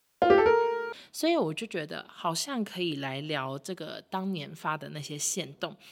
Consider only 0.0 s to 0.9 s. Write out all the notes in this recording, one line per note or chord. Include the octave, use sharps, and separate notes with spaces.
F4
G4
A4
A#4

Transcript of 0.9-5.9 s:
所以我就觉得好像可以来聊这个当年发的那些线动，